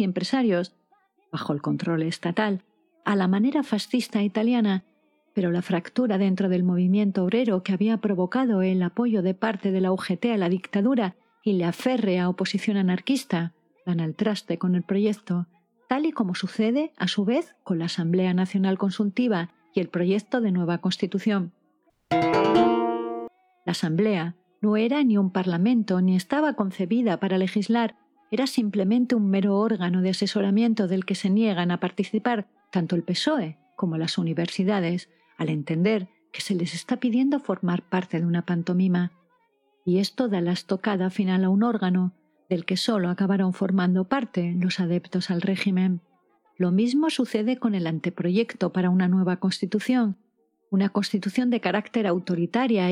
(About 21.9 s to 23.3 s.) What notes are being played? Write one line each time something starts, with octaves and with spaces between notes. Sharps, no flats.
E3 F5
E3
G3 A4
A3
A#3 F4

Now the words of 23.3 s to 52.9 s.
La Asamblea no era ni un parlamento ni estaba concebida para legislar, era simplemente un mero órgano de asesoramiento del que se niegan a participar tanto el PSOE como las universidades, al entender que se les está pidiendo formar parte de una pantomima. Y esto da la estocada final a un órgano del que solo acabaron formando parte los adeptos al régimen. Lo mismo sucede con el anteproyecto para una nueva constitución, una constitución de carácter autoritaria